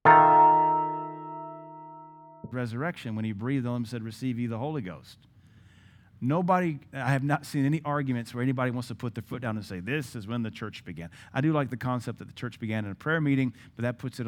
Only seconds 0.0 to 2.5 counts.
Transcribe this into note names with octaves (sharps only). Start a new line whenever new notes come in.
D#3 F4 A4 E5 A#5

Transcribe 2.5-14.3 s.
resurrection when he breathed on them and said, Receive ye the Holy Ghost? Nobody, I have not seen any arguments where anybody wants to put their foot down and say, This is when the church began. I do like the concept that the church began in a prayer meeting, but that puts it